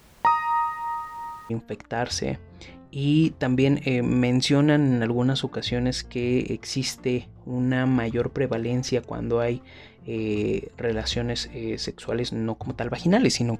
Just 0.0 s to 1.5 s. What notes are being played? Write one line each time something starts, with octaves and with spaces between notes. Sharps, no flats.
A#5 D#6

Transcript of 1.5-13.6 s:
infectarse. Y también eh, mencionan en algunas ocasiones que existe una mayor prevalencia cuando hay eh, relaciones sexuales no como tal vaginales, sino